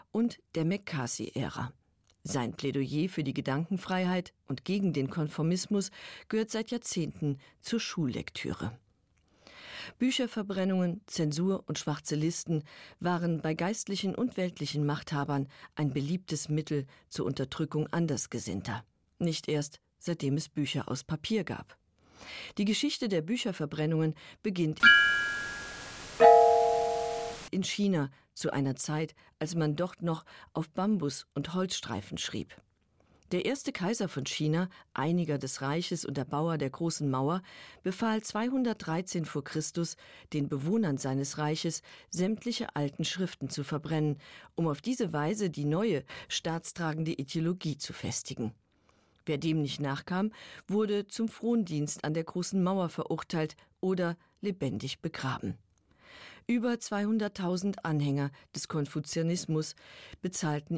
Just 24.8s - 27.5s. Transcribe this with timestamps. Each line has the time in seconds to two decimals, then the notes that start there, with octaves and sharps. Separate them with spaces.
24.83 F6 G6 G#6 D7 F#7
26.20 A#4 E5 F5 G#5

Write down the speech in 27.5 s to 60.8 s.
in China zu einer Zeit, als man dort noch auf Bambus und Holzstreifen schrieb. Der erste Kaiser von China, einiger des Reiches und der Bauer der großen Mauer, befahl 213 vor Christus den Bewohnern seines Reiches sämtliche alten Schriften zu verbrennen, um auf diese Weise die neue staatstragende Ideologie zu festigen. Wer dem nicht nachkam, wurde zum Frondienst an der großen Mauer verurteilt oder lebendig begraben. Über 200.000 Anhänger des Konfuzianismus bezahlten